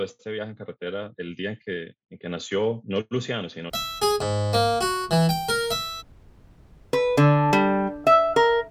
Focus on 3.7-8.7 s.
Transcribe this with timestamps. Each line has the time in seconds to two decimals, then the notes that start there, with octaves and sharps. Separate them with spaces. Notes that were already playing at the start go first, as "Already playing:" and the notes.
3.74 E5
4.02 G#4
4.21 G#2
4.53 A#3
4.81 F#4
5.11 E3
5.29 G5
5.49 A#4
5.71 E5
6.93 B4
7.17 D3
7.53 G3
8.07 E5
8.36 A#4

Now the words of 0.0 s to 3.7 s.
de este viaje en carretera el día en que, en que nació, no Luciano, sino